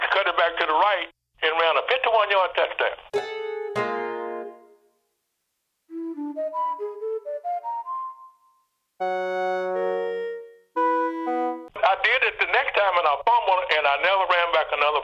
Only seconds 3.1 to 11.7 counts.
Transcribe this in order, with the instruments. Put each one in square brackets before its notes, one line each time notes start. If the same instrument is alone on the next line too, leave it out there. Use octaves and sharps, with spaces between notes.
[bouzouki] G#4 A4 F#5
G#3 A#3 F4
[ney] E4
D4
D#5
B5
G#4
A4
D5
F5
A#5
C6
[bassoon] F#3 [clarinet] F#5
[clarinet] A#4
[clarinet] E4 [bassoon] B4
[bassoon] B3